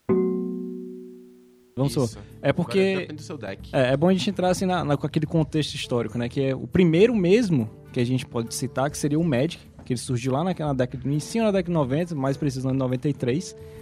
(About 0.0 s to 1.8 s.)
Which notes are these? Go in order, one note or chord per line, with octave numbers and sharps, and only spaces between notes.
F#3 A3 B3 F#4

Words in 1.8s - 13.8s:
Vamos supor. É porque. Agora Depende do seu deck. É, é bom a gente entrar assim na, na- com aquele contexto histórico, né? Que é o primeiro mesmo que a gente pode citar, que seria o Magic, que ele surgiu lá naquela década, no início da década de 90, mais precisando em 93.